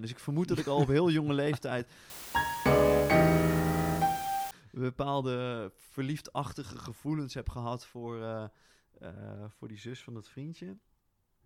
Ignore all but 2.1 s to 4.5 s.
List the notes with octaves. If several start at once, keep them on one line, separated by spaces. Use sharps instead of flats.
A#5 G#6
D2 G#3 B3 D5 C#7
E1 A1 D#3 G4 D#5 C#7
G5